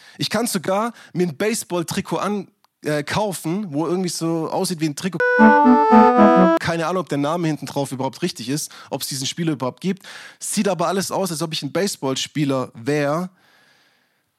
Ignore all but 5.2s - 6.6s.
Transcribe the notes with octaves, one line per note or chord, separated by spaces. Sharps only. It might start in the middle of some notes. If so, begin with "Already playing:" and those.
Already playing: B4
A3 D4
B3 A4
A3 B3
G#3 E4
F#3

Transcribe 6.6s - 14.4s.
Keine Ahnung, ob der Name hinten drauf überhaupt richtig ist, ob es diesen Spieler überhaupt gibt. Sieht aber alles aus, als ob ich ein Baseballspieler wäre.